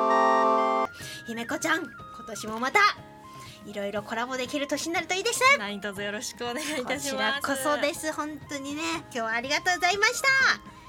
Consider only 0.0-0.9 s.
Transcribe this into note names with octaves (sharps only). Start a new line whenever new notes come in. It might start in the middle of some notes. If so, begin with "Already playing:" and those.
Already playing: A3 C4 G4
A#5
C6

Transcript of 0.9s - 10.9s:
姫子ちゃん今年もまたいろいろコラボできる年になるといいです。ね何卒よろしくお願いいたしこちらますこそです。本当にね。今日はありがとうございました。